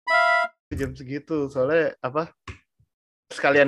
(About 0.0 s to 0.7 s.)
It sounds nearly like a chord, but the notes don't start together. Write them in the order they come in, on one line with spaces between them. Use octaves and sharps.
B5 E5 F5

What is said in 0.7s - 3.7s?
jam segitu soalnya apa sekalian